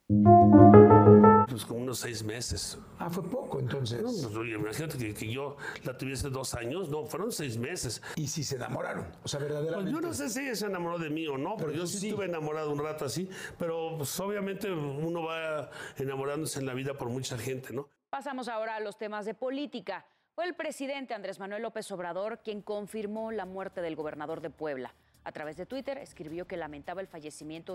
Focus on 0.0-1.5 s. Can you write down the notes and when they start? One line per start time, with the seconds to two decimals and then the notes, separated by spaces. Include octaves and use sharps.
0.09 G#2
0.25 G#2 F4
0.42 G#2
0.53 D4
0.58 G#2 F4
0.74 G#2 G#4
0.90 G#2 A4
1.06 G#2 G#4
1.24 A4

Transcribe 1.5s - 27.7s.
pues como unos seis meses. Ah, fue poco entonces. No, pues, oye, imagínate que, que yo la tuviese dos años, no, fueron seis meses. ¿Y si se enamoraron? O sea, verdaderamente. Pues yo no sé si ella se enamoró de mí o no, pero, Pero yo tú sí, sí. estuve enamorado un rato así. Pero pues, obviamente uno va enamorándose en la vida por mucha gente, ¿no? Pasamos ahora a los temas de política. Fue el presidente Andrés Manuel López Obrador quien confirmó la muerte del gobernador de Puebla. A través de Twitter escribió que lamentaba el fallecimiento